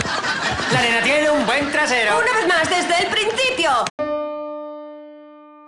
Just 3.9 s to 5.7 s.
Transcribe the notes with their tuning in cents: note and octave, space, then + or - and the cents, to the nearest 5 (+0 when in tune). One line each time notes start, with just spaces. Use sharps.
D4 +30